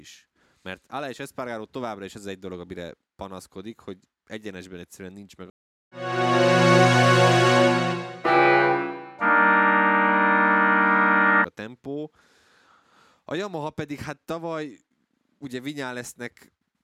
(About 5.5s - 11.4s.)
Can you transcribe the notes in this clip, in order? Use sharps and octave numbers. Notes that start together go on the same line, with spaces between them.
B2 F3 F#4 C#5 F#5
C#3 E3 G3 F4 G5
G3 A#3 D4 D#4 A#4